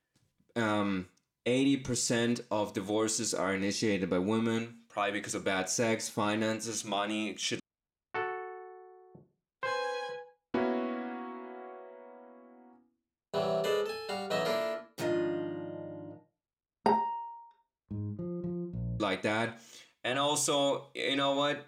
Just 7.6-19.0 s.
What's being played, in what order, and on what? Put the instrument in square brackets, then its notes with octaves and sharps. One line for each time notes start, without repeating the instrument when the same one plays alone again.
[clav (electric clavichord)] F#4 A4
[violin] B4 G#5 [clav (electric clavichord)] C5
[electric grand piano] A#3 B3 C#4 E4 F#4
[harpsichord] C3 E3 F#3 G3
G#3 A4 B4 C5 D5
A4 G#5
G3 F#4 F5
B1 E3 F#3 D#4 D#5 E5
A#3 D4 E4 F4 A4 A#4
[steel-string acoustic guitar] G#2 D#3 F3 D4 D#5 F5
[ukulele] A#5
[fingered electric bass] G#2
F3
F3
A#1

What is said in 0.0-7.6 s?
um, 80% of divorces are initiated by women, probably because of bad sex, finances, money, shit